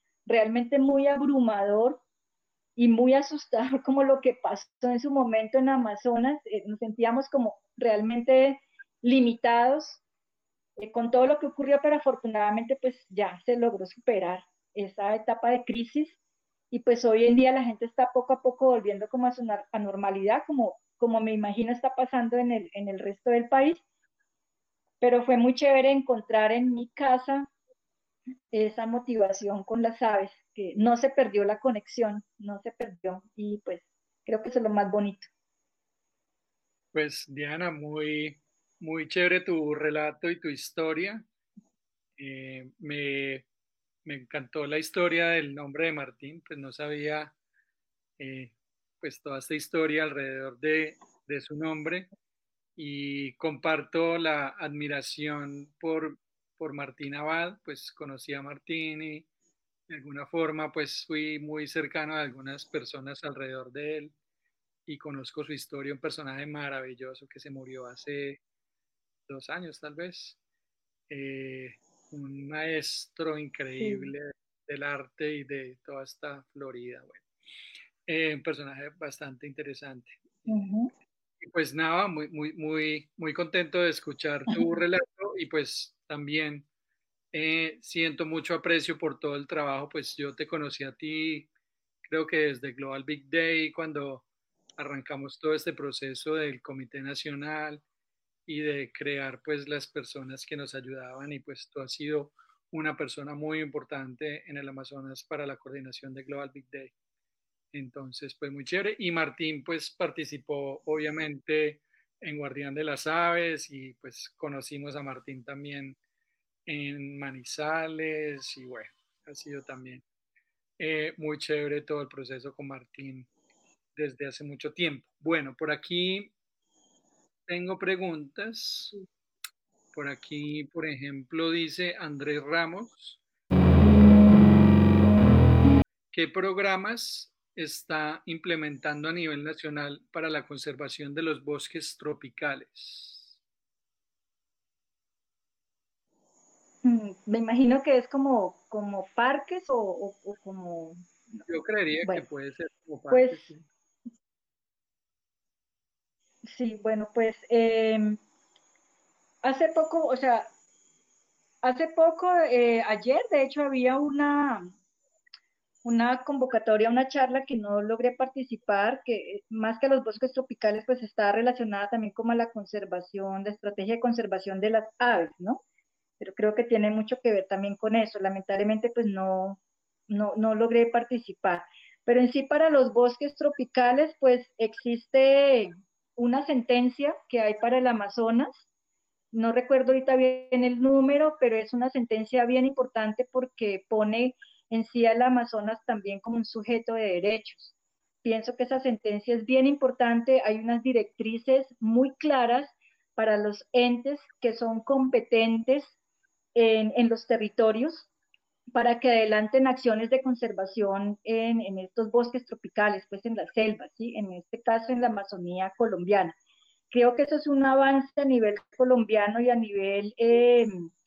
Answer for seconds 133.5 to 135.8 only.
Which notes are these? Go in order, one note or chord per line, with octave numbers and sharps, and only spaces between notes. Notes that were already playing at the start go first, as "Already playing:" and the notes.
Already playing: E2 C#3 F#3
G#3
F#2 C#3
E2 B2
C#4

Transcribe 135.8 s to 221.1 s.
¿qué programas está implementando a nivel nacional para la conservación de los bosques tropicales? Mm, me imagino que es como, como parques o, como... Yo creería que puede ser como pues parques. Pues, sí. bueno, pues em, Hace poco, o sea, hace poco, eh, ayer, de hecho, había una, una convocatoria, una charla que no logré participar, que más que a los bosques tropicales, pues está relacionada también como a la conservación, la estrategia de conservación de las aves, ¿no? Pero creo que tiene mucho que ver también con eso. Lamentablemente, pues no, no, no logré participar. Pero en sí, para los bosques tropicales, pues existe una sentencia que hay para el Amazonas, no recuerdo ahorita bien el número, pero es una sentencia bien importante porque pone en sí al Amazonas también como un sujeto de derechos. Pienso que esa sentencia es bien importante, hay unas directrices muy claras para los entes que son competentes en, los territorios para que adelanten acciones de conservación en, estos bosques tropicales, pues en las selvas, ¿sí? en este caso en la Amazonía colombiana. Creo que eso es un avance a nivel colombiano y a nivel, eh,